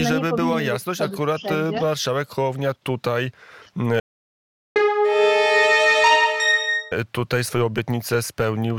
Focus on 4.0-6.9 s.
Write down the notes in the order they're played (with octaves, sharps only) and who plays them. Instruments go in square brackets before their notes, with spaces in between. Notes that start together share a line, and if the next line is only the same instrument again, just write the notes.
[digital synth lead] G#4
[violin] A4 D#5
[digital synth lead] A#5
A#6